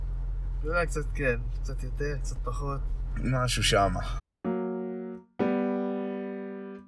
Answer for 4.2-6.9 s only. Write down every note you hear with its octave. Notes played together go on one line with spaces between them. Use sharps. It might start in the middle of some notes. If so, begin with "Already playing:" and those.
F#3 A#3
G3 B3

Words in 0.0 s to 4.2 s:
אולי קצת כן, קצת יותר, קצת פחות. משהו שמה,